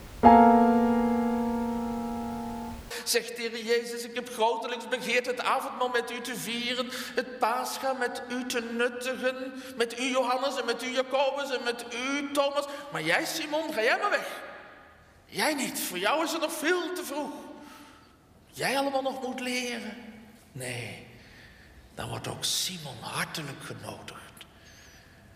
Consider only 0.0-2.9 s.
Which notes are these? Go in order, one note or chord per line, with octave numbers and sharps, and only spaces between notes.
A#3 B3 A4 F5 G#5 A#5